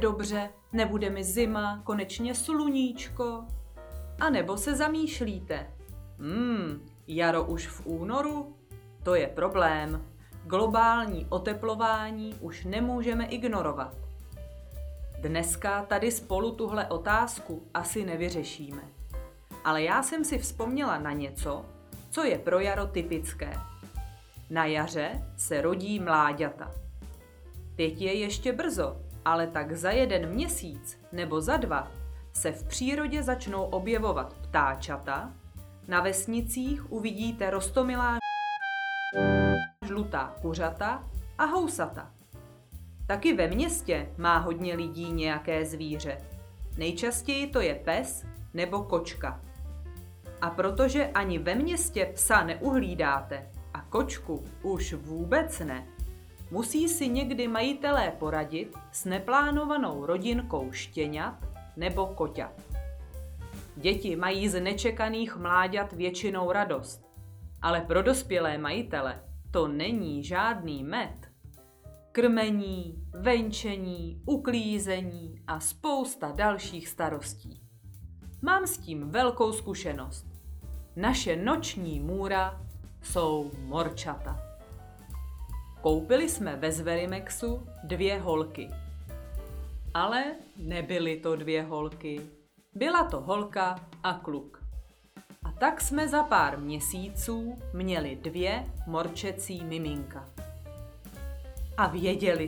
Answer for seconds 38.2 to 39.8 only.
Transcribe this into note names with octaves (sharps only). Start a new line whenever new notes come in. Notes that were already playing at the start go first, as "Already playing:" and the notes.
Already playing: G#5
G5
E2 B2 G3 B3 D4 G5